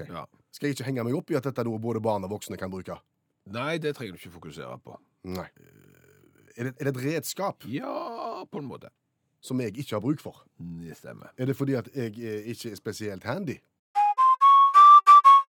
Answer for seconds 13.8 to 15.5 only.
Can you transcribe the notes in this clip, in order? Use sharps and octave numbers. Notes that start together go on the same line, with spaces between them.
G#5
C6
C#6
D6
D6
C#6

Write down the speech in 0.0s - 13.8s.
Ja. Skal jeg ikke henge meg opp i at dette er noe både barn og voksne kan bruke? Nei, det trenger du ikke fokusere på. Nei. Er det, er det et redskap Ja, på en måte. som jeg ikke har bruk for? Det stemmer. Er det fordi at jeg eh, ikke er spesielt handy?